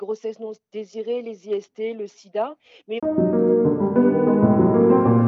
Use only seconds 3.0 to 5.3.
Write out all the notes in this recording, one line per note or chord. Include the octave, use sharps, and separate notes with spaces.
D#4
F#3
A#3
A#3
D3
G3
B3
D#3
G#3
A2
F#3
A#3
C4
A#2